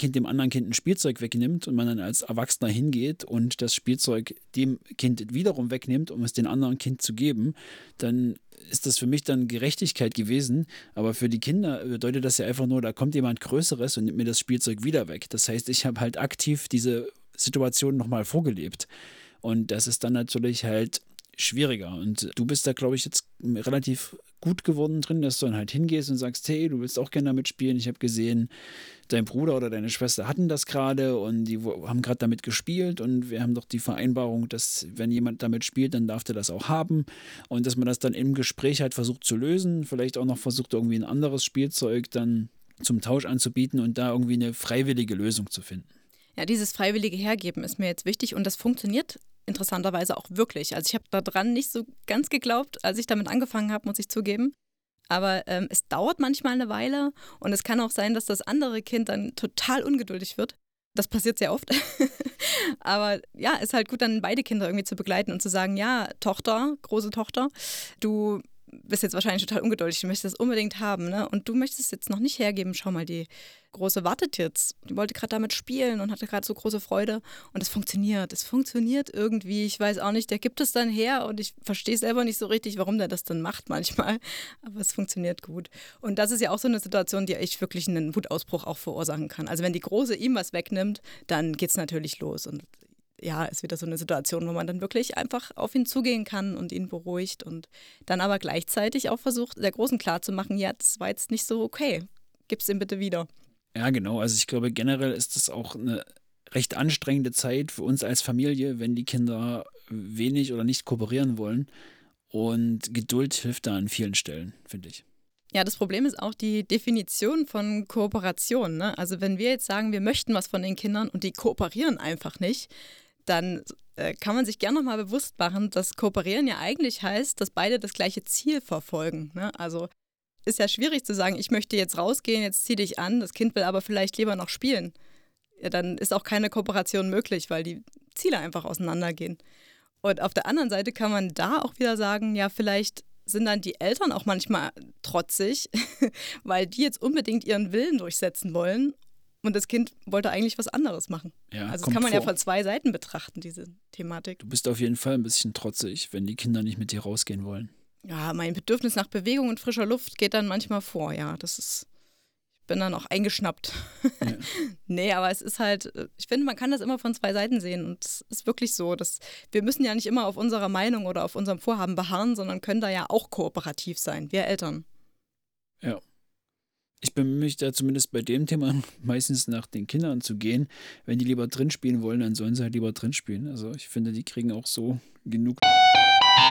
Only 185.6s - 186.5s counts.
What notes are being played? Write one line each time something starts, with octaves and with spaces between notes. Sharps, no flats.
F#5
G5
B5
C3